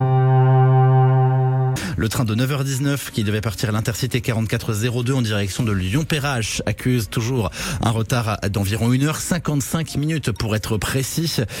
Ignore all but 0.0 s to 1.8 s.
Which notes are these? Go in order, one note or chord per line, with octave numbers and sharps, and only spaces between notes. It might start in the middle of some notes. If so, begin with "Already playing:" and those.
Already playing: C3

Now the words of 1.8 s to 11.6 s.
Le train de 9h19 qui devait partir à l'intercité 4402 en direction de Lyon-Perrache accuse toujours un retard d'environ 1h55 minutes pour être précis.